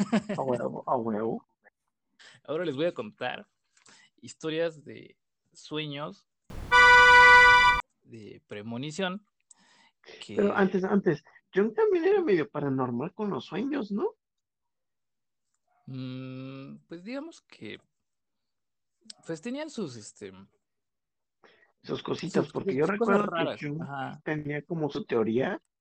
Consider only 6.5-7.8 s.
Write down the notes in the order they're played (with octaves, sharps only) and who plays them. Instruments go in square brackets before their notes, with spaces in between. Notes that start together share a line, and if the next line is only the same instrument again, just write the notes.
[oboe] B4 [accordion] B5 D6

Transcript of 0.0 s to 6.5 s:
A huevo, a huevo. ahora les voy a contar historias de sueños,